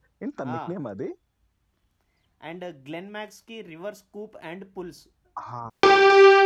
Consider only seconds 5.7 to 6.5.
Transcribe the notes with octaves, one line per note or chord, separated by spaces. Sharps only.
G4
G4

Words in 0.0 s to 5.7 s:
ఏంటి తన Ah. నిక్నేమ్ అది. And Glen మ్యాక్స్కి reverse scoop and pulls